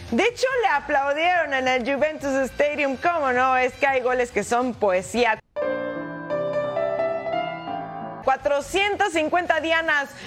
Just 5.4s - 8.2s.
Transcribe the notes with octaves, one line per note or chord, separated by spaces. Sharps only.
D5
A#1 C5
E3
C3 D5
D5
C2
E5
C2 E5
E5
E3 F5
A1 G5
A2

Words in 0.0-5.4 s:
De hecho, le aplaudieron en el Juventus Stadium. ¿Cómo no? Es que hay goles que son poesía.